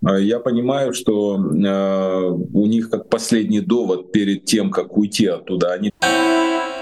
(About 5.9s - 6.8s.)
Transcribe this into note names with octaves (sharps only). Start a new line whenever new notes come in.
C4 C#4 E4 F#5 G6